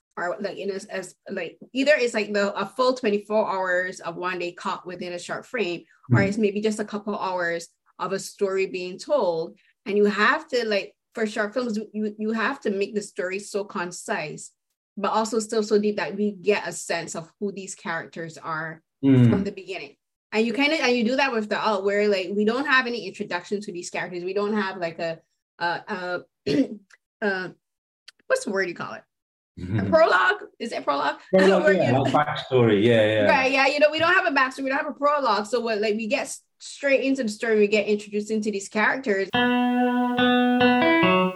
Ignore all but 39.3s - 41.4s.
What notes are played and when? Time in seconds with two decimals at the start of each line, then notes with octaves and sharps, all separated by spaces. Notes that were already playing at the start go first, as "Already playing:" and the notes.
39.34 B3
40.18 B3
40.61 B3
40.82 E4
41.03 F#3